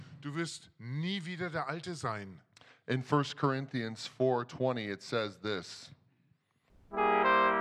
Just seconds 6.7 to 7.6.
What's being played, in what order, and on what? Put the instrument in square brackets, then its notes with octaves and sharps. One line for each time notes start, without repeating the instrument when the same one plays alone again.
[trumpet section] G3 A#3 E4 G4 G#4
C5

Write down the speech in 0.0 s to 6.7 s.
Du wirst nie wieder der Alte sein. In 1 Corinthians 4:20 it says this.